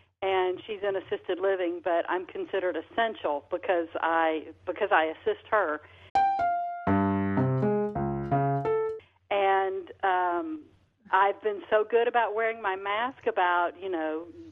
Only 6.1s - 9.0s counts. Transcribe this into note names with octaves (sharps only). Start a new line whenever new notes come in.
G5
F5
G2
C3
G#3
C#2
C#3
A4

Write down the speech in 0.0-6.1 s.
and she's in assisted living, but I'm considered essential because I because I assist her,